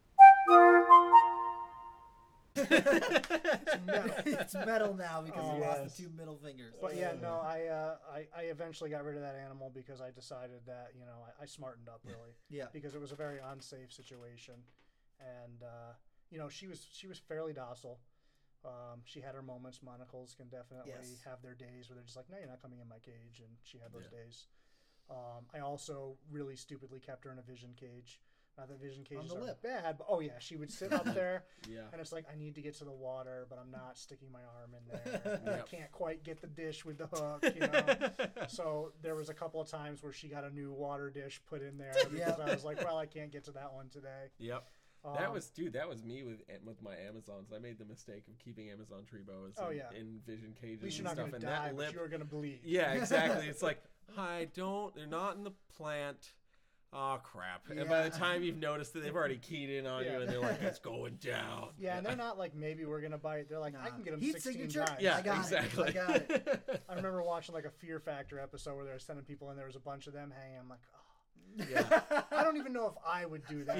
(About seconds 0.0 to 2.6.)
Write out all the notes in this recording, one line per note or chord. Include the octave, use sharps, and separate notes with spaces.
G5
F4 A#4 D#6
C6
A#5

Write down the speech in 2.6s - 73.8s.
it's metal now because Oh, you lost the two middle fingers. But yeah, no, I, uh, I I eventually got rid of that animal because I decided that you know I, I smartened up really Yeah. because it was a very unsafe situation, and uh, you know she was she was fairly docile. Um, she had her moments. Monocles can definitely Yes. have their days where they're just like, no, you're not coming in my cage, and she had those Yeah. days. Um, I also really stupidly kept her in a vision cage. Not that vision cages the are lip. bad, but oh yeah, she would sit up there, Yeah. and it's like I need to get to the water, but I'm not sticking my arm in there. and I can't quite get the dish with the hook, you know. so there was a couple of times where she got a new water dish put in there because Yep. I was like, well, I can't get to that one today. Yep. That Um, was dude. That was me with with my Amazons. I made the mistake of keeping Amazon tree boas Oh, in, yeah. in vision cages At least and you're not stuff. going to and die, that but lip, you're going to bleed. yeah, exactly. It's like I don't. They're not in the plant. oh crap! And by the time you've noticed that they've already keyed in on you, and they're like, "It's going down." Yeah, and they're not like maybe we're gonna bite. They're like I can get them Heat 16 signature? times. Yeah, I got exactly. It. I got it. I remember watching like a Fear Factor episode where they were sending people in. There was a bunch of them hanging. I'm like, oh, yeah. I don't even know if I would do that.